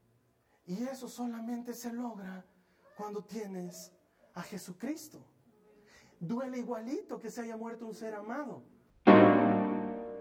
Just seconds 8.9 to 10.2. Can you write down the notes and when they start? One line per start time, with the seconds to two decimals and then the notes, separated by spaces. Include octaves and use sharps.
9.07 A2 G3 A#3 C4 D4 D#4 F#4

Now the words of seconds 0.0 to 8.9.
Y eso solamente se logra cuando tienes a Jesucristo. Duele igualito que se haya muerto un ser amado.